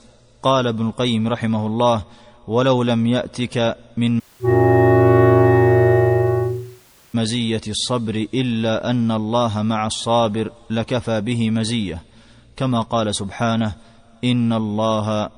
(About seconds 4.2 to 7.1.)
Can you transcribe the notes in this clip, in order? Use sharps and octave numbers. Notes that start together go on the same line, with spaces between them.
F#2 A#2 F#4